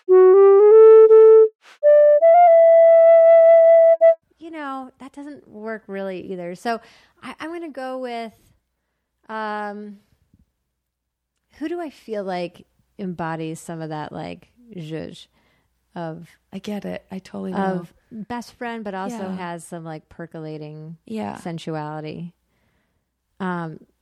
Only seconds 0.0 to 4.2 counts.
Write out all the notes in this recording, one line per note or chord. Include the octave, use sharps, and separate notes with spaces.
F#4
G4
G#4
A4
A4
D5
E5
F5
E5
E5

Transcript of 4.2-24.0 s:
you know, that doesn't work really either. So I, I'm going to go with um, who do I feel like embodies some of that, like, zhuzh of, I get it. I totally know. of best friend, but also Yeah. has some like percolating Yeah. sensuality. Um,